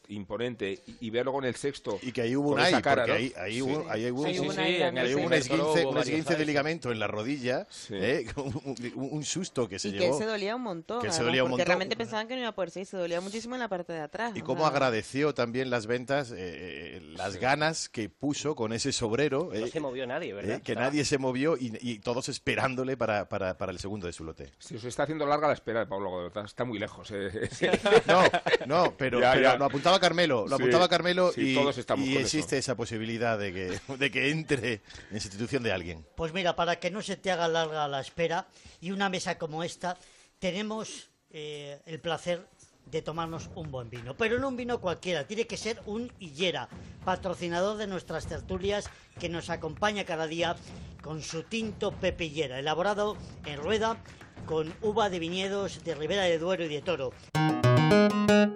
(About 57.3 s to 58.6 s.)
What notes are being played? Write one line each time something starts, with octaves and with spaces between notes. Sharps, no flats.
D#3
B2
B2
D#3
G#3
G#3
G#3